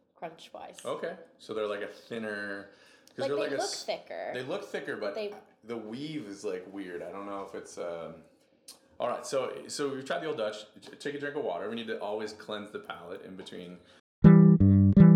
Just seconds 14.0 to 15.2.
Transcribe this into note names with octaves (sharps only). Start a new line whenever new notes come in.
E3 G3
G2
E3 G3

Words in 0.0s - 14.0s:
crunch wise. Okay. So they're like a thinner. like they a look thicker. They look thicker, but They- the weave is like weird. I don't know if it's. Um... All right. So so we've tried the old Dutch. Take a drink of water. We need to always cleanse the palate in between